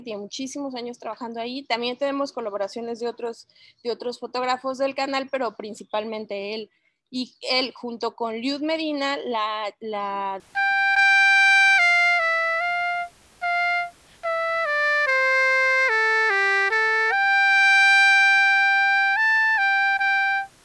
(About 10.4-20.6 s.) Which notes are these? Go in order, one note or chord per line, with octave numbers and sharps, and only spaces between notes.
G5
G5
F5
E5
F5
F5
E5
D5
C5
A4
G4
A4
G5
A5
G5
G5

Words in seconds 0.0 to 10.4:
tiene muchísimos años trabajando ahí. También tenemos colaboraciones de otros, de otros fotógrafos del canal, pero principalmente él. Y él, junto con Liud Medina, la,